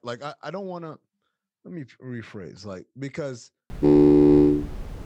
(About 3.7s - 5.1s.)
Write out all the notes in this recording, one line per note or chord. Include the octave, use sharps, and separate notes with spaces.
D2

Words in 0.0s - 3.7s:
Like, I, I don't want to. Let me rephrase. Like, because